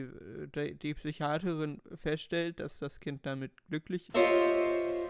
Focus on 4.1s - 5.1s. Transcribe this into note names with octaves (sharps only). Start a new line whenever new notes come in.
F4 G4 C5 C#5 D#5 E5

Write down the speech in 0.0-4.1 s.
äh, die, die Psychiaterin feststellt, dass das Kind damit glücklich